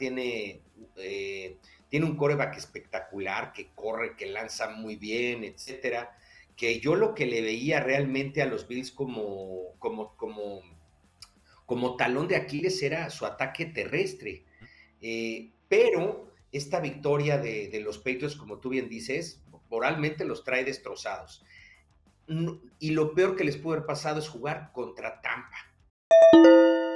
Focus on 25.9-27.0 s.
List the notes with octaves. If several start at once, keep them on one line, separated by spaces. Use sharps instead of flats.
E5
E5
E4
C5